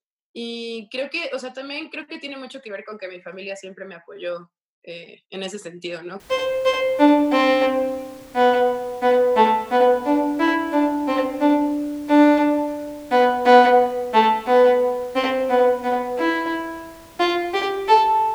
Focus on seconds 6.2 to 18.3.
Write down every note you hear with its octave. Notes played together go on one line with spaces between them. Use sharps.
C5
C5
D4
C4
B3
B3
A3
B3
D4
E4
D4
C4
D4
D4
B3
B3
A3
B3
C4
B3
B3
E4
F4
G4
A4